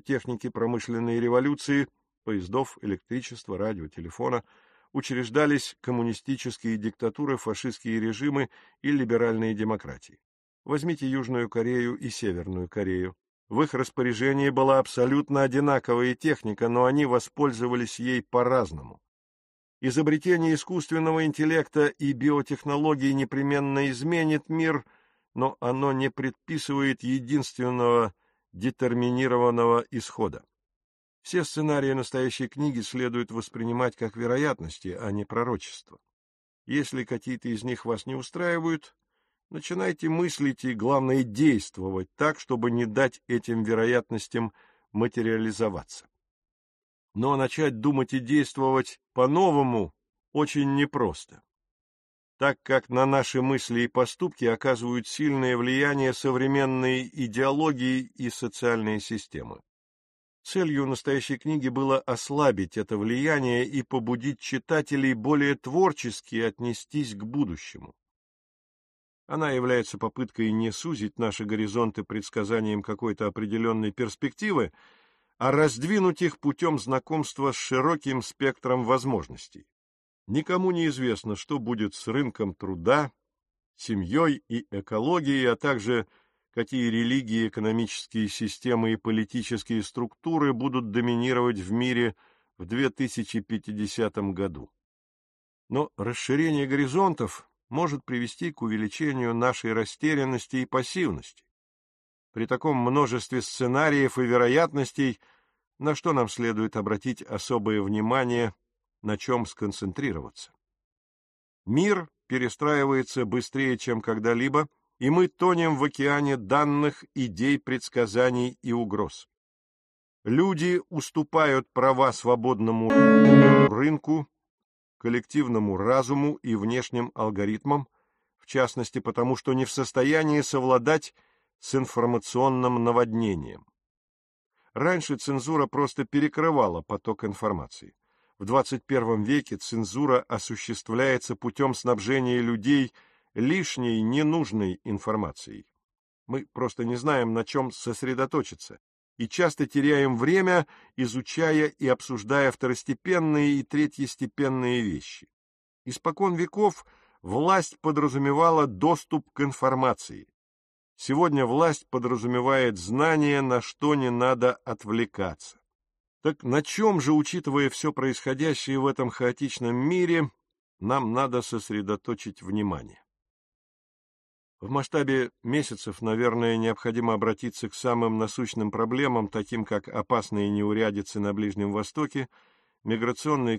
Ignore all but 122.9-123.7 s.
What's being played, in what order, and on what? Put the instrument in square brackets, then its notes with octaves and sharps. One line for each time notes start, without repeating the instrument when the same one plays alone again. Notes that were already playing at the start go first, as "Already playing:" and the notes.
Already playing: [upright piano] A3 [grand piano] C#4
[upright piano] D3
[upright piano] C#3 [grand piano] C#4
[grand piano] G#3 G#4
[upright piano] B3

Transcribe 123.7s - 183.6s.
рынку, коллективному разуму и внешним алгоритмам, в частности потому, что не в состоянии совладать с информационным наводнением. Раньше цензура просто перекрывала поток информации. В 21 веке цензура осуществляется путем снабжения людей лишней, ненужной информацией. Мы просто не знаем, на чем сосредоточиться, и часто теряем время, изучая и обсуждая второстепенные и третьестепенные вещи. Испокон веков– власть подразумевала доступ к информации. Сегодня власть подразумевает знание, на что не надо отвлекаться. Так на чем же, учитывая все происходящее в этом хаотичном мире, нам надо сосредоточить внимание? В масштабе месяцев, наверное, необходимо обратиться к самым насущным проблемам, таким как опасные неурядицы на Ближнем Востоке, миграционный